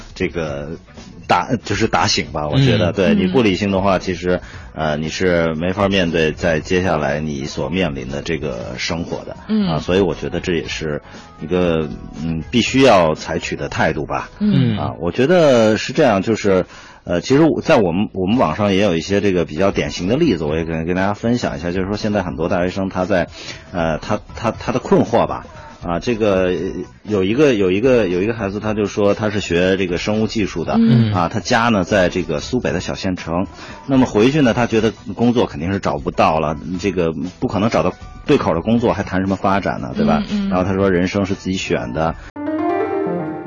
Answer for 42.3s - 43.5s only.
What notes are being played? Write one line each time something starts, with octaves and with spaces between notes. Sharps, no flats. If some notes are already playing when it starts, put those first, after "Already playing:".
D4
D#4
F4
G4
A4
D#4
F3
D#3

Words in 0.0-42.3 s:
这个。打就是打醒吧，我觉得，对你不理性的话，其实，呃，你是没法面对在接下来你所面临的这个生活的，嗯。啊，所以我觉得这也是一个嗯必须要采取的态度吧，嗯。啊，我觉得是这样，就是，呃，其实，在我们我们网上也有一些这个比较典型的例子，我也跟跟大家分享一下，就是说现在很多大学生他在，呃，他他他的困惑吧。啊，这个有一个有一个有一个孩子，他就说他是学这个生物技术的，嗯啊，他家呢在这个苏北的小县城，那么回去呢，他觉得工作肯定是找不到了，这个不可能找到对口的工作，还谈什么发展呢，对吧？嗯然后他说人生是自己选的，